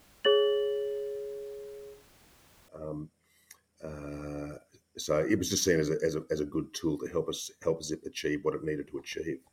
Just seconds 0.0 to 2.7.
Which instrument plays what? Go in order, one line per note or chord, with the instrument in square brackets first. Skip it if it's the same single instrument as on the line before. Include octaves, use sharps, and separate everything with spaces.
[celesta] G#4 C#5 A6 F#7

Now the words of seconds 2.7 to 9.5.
Um, uh, so it was just seen as a, as a, as a good tool to help us help Zip achieve what it needed to achieve.